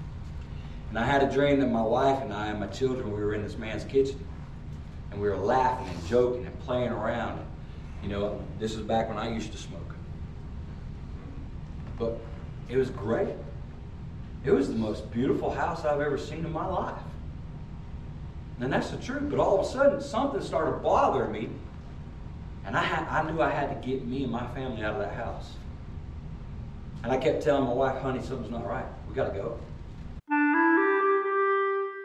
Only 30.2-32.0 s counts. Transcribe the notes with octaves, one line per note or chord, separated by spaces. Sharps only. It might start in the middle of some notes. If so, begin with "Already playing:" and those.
D4
E4
G4
G4
G4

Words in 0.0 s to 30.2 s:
And I had a dream that my wife and I and my children, we were in this man's kitchen. And we were laughing and joking and playing around. You know, this is back when I used to smoke. But it was great. It was the most beautiful house I've ever seen in my life. And that's the truth. But all of a sudden, something started bothering me. And I, had, I knew I had to get me and my family out of that house. And I kept telling my wife, honey, something's not right. We got to go.